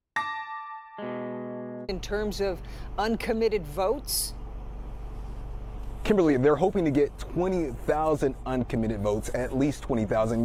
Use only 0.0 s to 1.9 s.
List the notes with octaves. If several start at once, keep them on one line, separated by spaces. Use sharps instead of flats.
A5 D6 A#6
B2 G#3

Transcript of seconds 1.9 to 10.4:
in terms of uncommitted votes? Kimberly, they're hoping to get 20,000 uncommitted votes, at least 20,000.